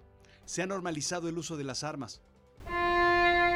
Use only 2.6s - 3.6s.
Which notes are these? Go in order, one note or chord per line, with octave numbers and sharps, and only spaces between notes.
F4